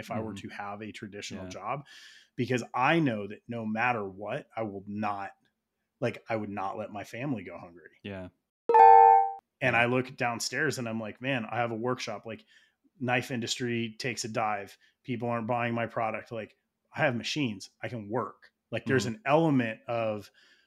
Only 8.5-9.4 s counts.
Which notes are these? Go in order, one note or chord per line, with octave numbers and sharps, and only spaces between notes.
A#4
A5
G5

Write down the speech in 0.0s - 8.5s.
if mm. i were mm-hmm. to have a traditional yeah. job because i know that no matter what i will not like i would not let my family go hungry yeah